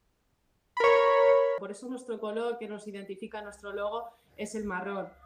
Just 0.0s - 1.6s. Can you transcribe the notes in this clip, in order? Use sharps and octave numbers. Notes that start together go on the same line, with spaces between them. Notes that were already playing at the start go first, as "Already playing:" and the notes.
A#4 C#5 B5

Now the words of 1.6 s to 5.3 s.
Por eso nuestro color que nos identifica, nuestro logo, es el marrón.